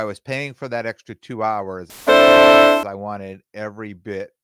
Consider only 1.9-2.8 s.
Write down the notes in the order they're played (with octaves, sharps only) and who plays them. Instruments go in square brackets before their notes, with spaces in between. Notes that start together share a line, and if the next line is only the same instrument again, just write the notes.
[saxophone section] C4 D4 E4 A4 C5